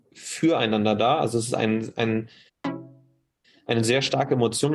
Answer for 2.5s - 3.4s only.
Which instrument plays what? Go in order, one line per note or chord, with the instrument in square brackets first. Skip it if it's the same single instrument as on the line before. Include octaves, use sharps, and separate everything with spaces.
[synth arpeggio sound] C3 F3 C#4 E4